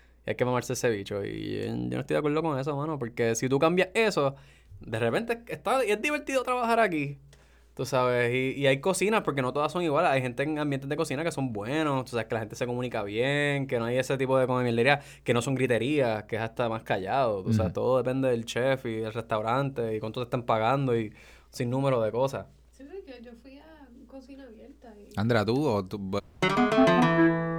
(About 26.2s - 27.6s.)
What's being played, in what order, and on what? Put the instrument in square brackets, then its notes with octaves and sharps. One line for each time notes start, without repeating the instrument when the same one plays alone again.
[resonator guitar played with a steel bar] F#3
G3
[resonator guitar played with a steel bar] G#3 [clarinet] B3
[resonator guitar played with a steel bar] A3
[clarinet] C4
[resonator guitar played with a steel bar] F3
[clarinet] B3
[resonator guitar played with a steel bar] E3
[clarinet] E4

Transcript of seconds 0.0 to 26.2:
Y hay que mamarse ese bicho. Y eh, yo no estoy de acuerdo con eso, mano, porque si tú cambias eso, de repente está, es divertido trabajar aquí. Tú sabes, y, y hay cocinas, porque no todas son iguales. Hay gente en ambientes de cocina que son buenos, tú sabes que la gente se comunica bien, que no hay ese tipo de comida que no son griterías, que es hasta más callado. Tú sabes, todo depende del chef y del restaurante y cuánto te están pagando y sin número de cosas. Sí, porque yo fui a cocina abierta y... Andrea, tú, tú